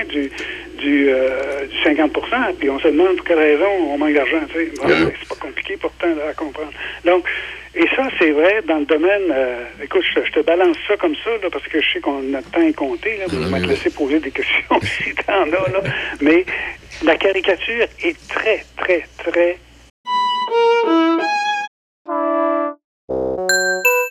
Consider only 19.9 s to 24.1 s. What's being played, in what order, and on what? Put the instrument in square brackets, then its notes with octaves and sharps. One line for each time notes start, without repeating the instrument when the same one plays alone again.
[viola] B5
A#4
E4
G#5
[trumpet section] D4 E4
[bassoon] C2
F#3
[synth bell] G6
[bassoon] B4 [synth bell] E7